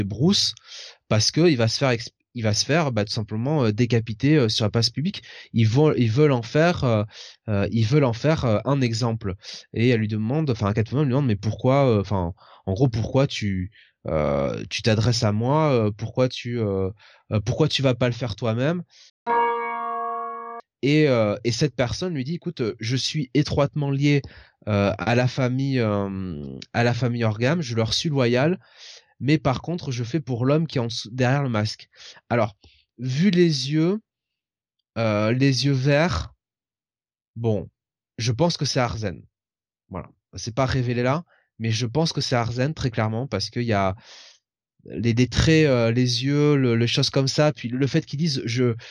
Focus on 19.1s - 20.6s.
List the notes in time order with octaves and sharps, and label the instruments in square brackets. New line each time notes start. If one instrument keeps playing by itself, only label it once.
[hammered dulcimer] A#3 C#5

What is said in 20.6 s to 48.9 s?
Et, et, cette personne lui dit, écoute, je suis étroitement lié euh, à la famille euh, à la famille Orgam, je leur suis loyal, mais par contre je fais pour l'homme qui est en derrière le masque. Alors vu les yeux, euh, les yeux verts, bon, je pense que c'est Arzen. Voilà, c'est pas révélé là, mais je pense que c'est Arzen très clairement parce qu'il y a les, traits, les yeux, le, les choses comme ça, puis le fait qu'ils disent je